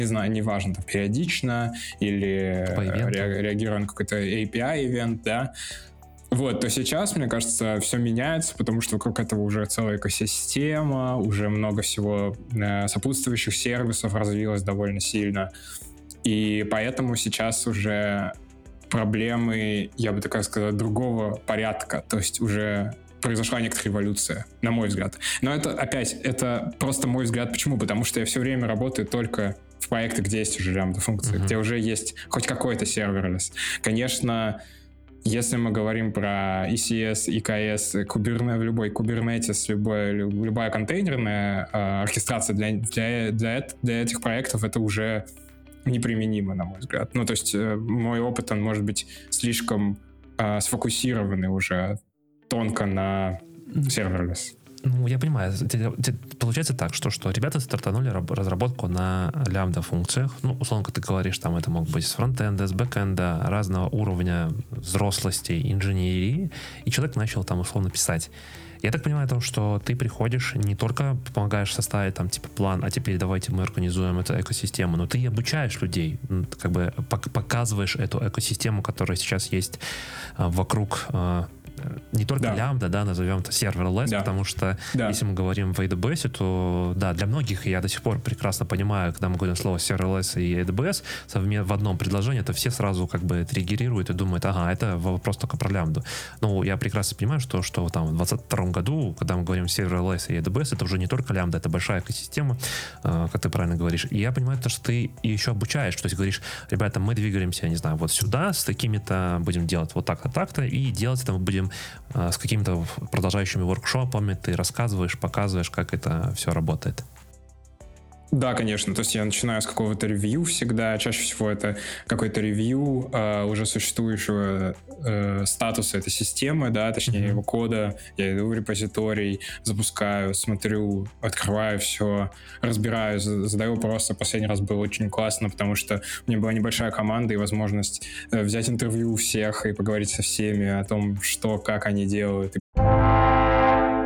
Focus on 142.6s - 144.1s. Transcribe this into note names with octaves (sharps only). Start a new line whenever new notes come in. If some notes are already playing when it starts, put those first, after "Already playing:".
G#1 A2 C4